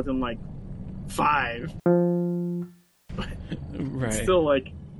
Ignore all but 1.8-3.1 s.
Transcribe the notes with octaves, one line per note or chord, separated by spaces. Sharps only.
F3